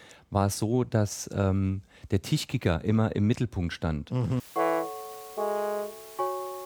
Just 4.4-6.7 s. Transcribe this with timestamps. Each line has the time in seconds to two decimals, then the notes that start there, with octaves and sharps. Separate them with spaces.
4.56 E3 A4 C#5 F#5 C#6
5.37 G#3 F#4 A4 E5 G#5 C#6
6.19 F#4 C#5 G#5 C#6